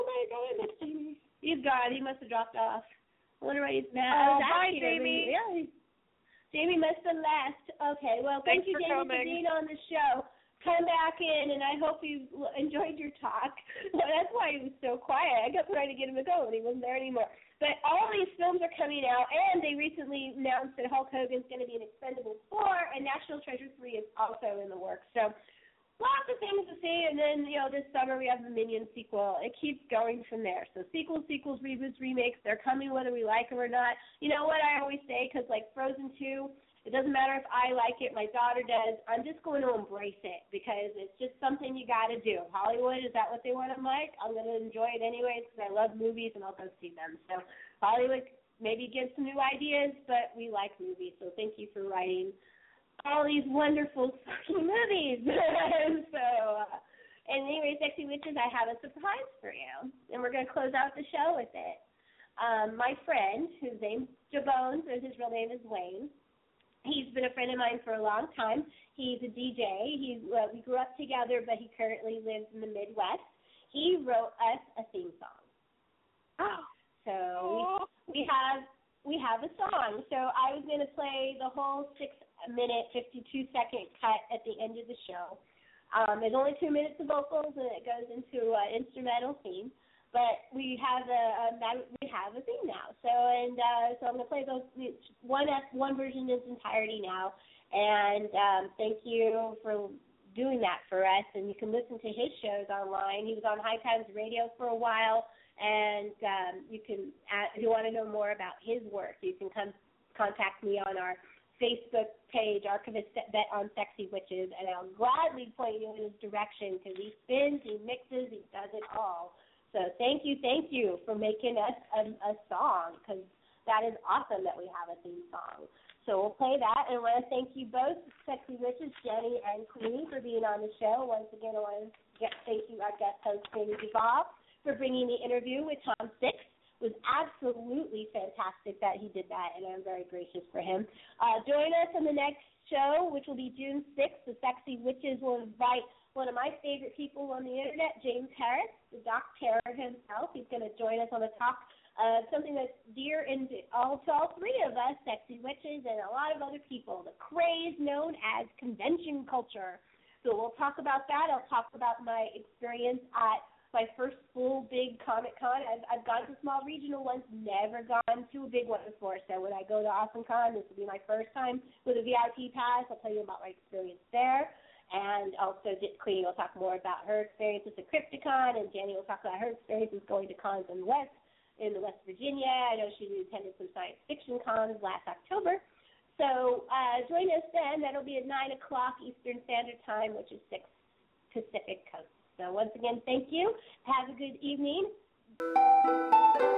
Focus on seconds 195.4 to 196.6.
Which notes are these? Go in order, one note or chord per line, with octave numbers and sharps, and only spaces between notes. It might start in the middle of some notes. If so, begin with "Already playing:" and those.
Already playing: E4 B4
G5
E4 B4
A5
D5
G4 B4 C5